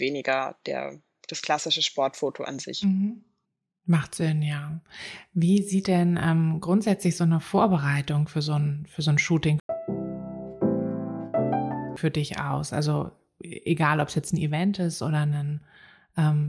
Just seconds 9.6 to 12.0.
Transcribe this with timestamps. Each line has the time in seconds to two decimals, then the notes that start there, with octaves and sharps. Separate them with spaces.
9.69 E5
9.87 C2 C3 E3 G3
10.61 A2 E3 G3 C4
11.34 D2 C3 A3 D4 E5
11.52 G5
11.71 A5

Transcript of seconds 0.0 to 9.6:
weniger der, das klassische Sportfoto an sich. Mhm. Macht Sinn, ja. Wie sieht denn ähm, grundsätzlich so eine Vorbereitung für so ein, für so ein Shooting